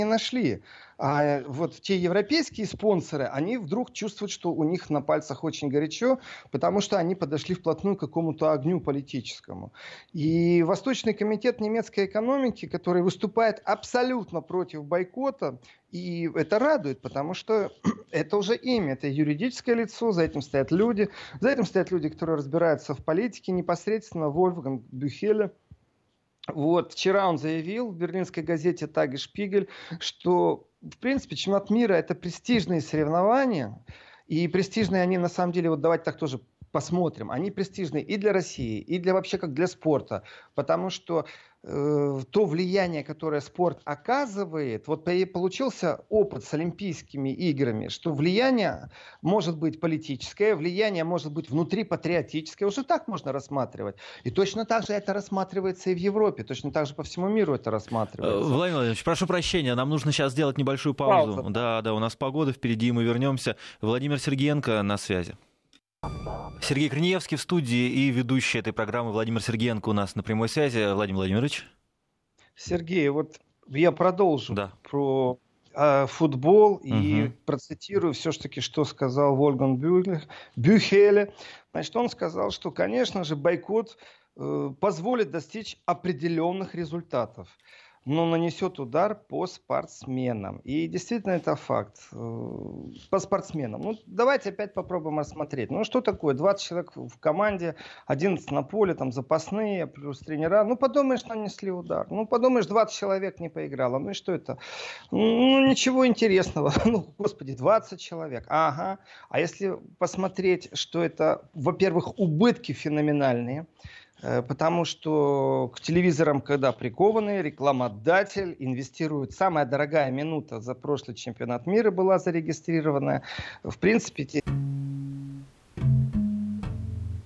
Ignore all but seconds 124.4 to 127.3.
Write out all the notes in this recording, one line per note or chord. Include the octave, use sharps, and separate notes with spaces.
C#3 C#4
D2 C3
G2 G#3
A1 F2